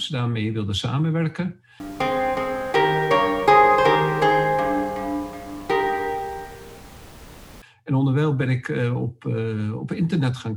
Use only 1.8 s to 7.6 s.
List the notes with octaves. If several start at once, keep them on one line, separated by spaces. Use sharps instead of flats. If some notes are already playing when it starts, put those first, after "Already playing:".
Already playing: G2
G#3 C4
G#3 C4
D#3 G4 A#4
G2 A#4 C#5
G#3 G#4 C5
C5
D#3 G4 A#4
D#3 G#4 C5
G2
G2
G2
G#3 G4 A#4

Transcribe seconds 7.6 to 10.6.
En onderwijl ben ik uh, op, uh, op internet gaan